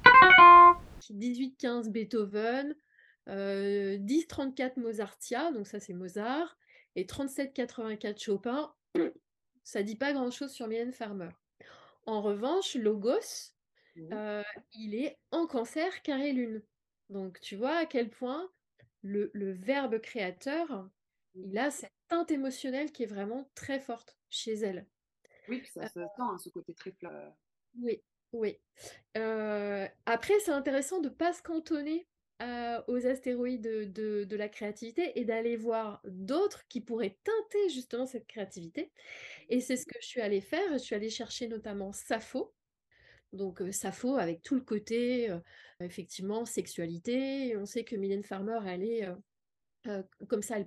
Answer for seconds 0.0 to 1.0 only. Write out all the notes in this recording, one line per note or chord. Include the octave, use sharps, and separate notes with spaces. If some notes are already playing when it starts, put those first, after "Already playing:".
B4
C5
F#4
F#5
F4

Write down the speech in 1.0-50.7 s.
18-15 Beethoven, 10-34 Mozartia, donc ça c'est Mozart, et 37-84 Chopin, ça dit pas grand-chose sur Mylène Farmer. En revanche, Logos, euh, il est en cancer carré lune. Donc tu vois à quel point le, verbe créateur, il a cette teinte émotionnelle qui est vraiment très forte chez elle. Oui, puis ça se sent, hein, ce côté triple. Oui, oui. Euh, après, c'est intéressant de ne pas se cantonner euh, aux astéroïdes de, la créativité et d'aller voir d'autres qui pourraient teinter justement cette créativité. Et c'est ce que je suis allée faire. Je suis allée chercher notamment Sappho. Donc euh, Sappho avec tout le côté, euh, effectivement, sexualité. on sait que Mylène Farmer, elle est... comme ça, elle